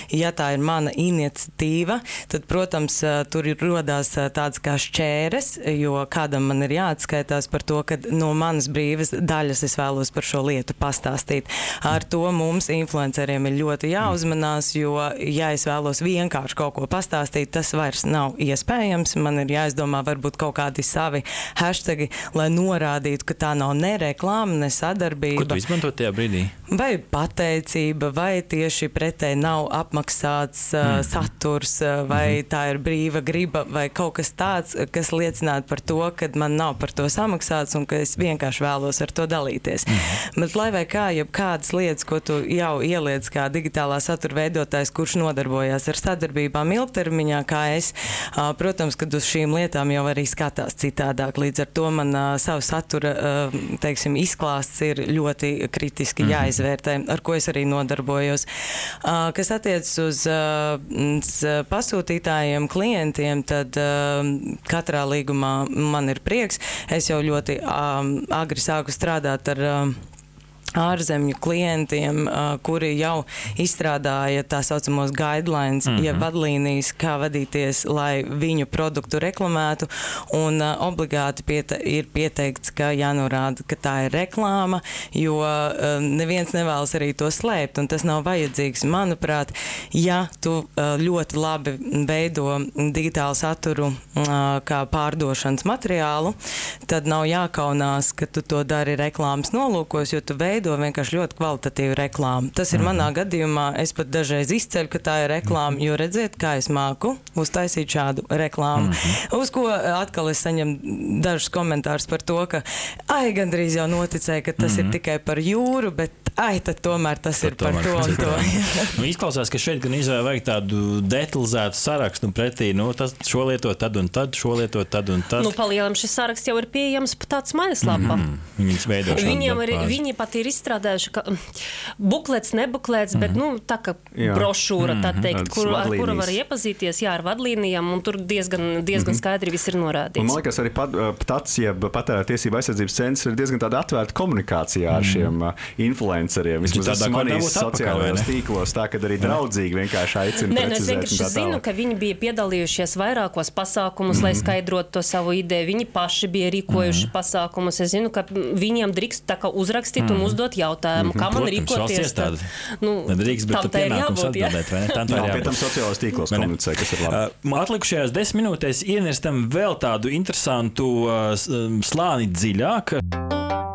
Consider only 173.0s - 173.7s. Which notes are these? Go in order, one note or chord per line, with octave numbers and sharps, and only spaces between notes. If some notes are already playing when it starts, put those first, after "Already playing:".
Already playing: F2
C3
D4
G3